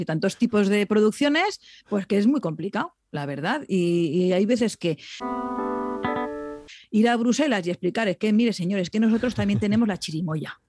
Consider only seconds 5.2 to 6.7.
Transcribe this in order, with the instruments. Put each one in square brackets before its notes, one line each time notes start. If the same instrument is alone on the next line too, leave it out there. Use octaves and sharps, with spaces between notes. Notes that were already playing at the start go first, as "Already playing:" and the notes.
Already playing: [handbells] A3 C4 G4 [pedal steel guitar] B3
[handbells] A3 D4 G4 B4
[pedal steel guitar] B3 [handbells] D4 A4 D5
[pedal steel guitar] B3